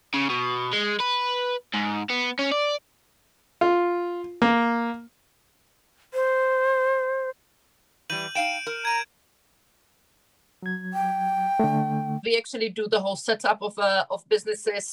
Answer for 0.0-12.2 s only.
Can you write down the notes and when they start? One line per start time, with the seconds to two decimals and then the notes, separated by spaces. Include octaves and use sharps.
0.14 C#3
0.30 B2
0.73 G#3
1.00 B4
1.74 G#2
2.10 B3
2.39 C#4
2.52 D5
3.61 F4
4.42 A#3
6.14 C5
8.10 E3 G3 G6 D#7 F#7
8.35 D#4 F5 G5 D7 E7
8.67 A#4
8.85 A#5 G#6 D#7
10.63 F#3 G#6
10.93 G5
11.60 D3 A3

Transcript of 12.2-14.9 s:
We actually do the whole setup of uh, of businesses.